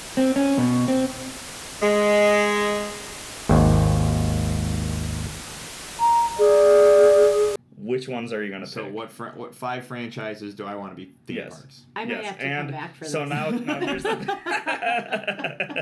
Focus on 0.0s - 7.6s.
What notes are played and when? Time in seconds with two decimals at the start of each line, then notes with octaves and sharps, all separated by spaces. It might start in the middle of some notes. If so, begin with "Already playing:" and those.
0.17 C4
0.36 C#4
0.58 B2
0.88 C4
1.81 G#3
3.49 G#1 D#2
6.00 A#5
6.39 G#4 D5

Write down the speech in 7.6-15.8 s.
Which ones are you going to So pick? what fr- what five franchises do I want to be theme Yes. parks? I might Yes, have to and come back for so this. now, now here's the